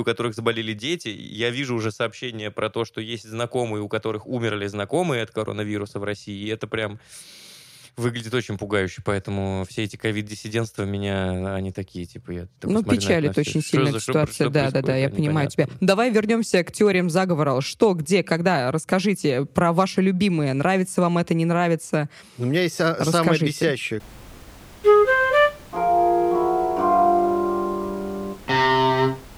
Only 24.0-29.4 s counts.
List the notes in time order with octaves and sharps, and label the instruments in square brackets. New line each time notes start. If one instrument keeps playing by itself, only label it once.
[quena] G#4
C5
D5
[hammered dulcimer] F3 G#4 A#4
F#3 E4
G2 G3 F4
[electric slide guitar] C3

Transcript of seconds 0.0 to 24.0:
у которых заболели дети. Я вижу уже сообщения про то, что есть знакомые, у которых умерли знакомые от коронавируса в России, и это прям выглядит очень пугающе, поэтому все эти ковид-диссидентства меня, они такие, типа, я такой Ну, на печалит на очень сильно эта ситуация. что Да, да, да, происходит, я понимаю тебя. Давай вернемся к теориям заговора. Что, где, когда? Расскажите про ваши любимые. Нравится вам это, не нравится? У меня есть а, самая Расскажите. бесящая,